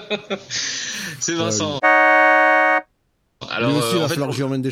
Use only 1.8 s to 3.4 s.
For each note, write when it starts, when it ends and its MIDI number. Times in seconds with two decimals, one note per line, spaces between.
1.83 2.78 63
1.83 2.78 73
1.83 2.78 75
1.83 2.78 78